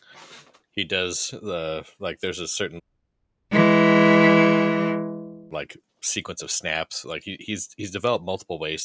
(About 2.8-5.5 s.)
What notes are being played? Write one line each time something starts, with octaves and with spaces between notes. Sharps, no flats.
E3 G#3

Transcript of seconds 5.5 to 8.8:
like sequence of snaps. Like he, he's he's developed multiple ways